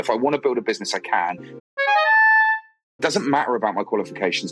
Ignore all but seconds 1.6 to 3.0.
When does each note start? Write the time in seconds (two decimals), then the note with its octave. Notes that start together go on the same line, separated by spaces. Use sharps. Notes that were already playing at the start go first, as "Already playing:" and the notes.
1.78 C#5
1.87 G#5
1.96 D#5
2.05 A5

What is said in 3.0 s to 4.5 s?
Doesn't matter about my qualifications.